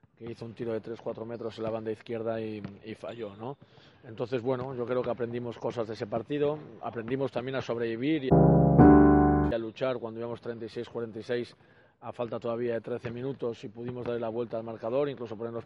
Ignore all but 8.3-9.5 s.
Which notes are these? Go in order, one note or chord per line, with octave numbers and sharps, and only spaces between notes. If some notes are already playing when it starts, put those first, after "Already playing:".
Already playing: C#2 C#3 E3 G3
D2 D3 G3